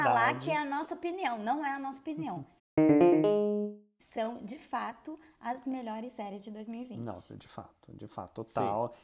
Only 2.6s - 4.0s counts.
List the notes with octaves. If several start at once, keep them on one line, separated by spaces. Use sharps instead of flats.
D#3
D3
F3
D#3
G#3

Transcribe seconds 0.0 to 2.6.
humanidade. que é a nossa opinião. Não é a nossa opinião.